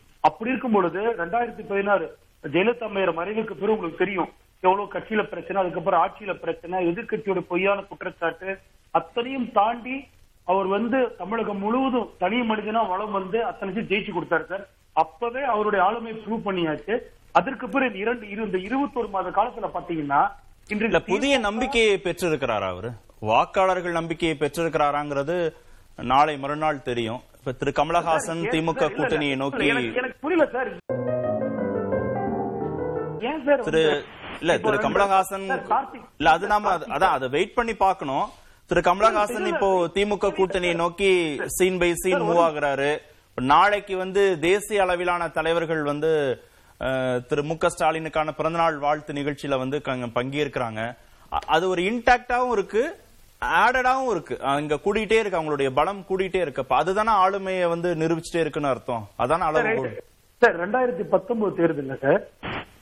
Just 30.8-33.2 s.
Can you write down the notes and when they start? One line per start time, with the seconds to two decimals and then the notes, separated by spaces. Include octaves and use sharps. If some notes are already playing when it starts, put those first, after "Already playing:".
30.89 B2 C5
31.07 D#5
31.23 A1 D#5
31.41 C5
31.58 G2 B4
31.75 A4
31.92 E1 C5
32.15 G4
32.27 D#2
32.38 G4
32.61 D#3 A4
32.78 B4
32.96 D#3 A4